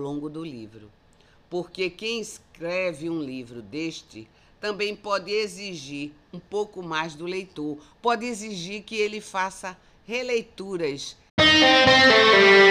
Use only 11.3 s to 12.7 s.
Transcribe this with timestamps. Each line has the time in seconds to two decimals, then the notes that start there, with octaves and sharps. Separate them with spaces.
11.40 D#4
11.63 C4
11.87 C4
12.10 A3
12.33 G3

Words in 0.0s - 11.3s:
longo do livro porque quem escreve um livro deste também pode exigir um pouco mais do leitor, pode exigir que ele faça releituras,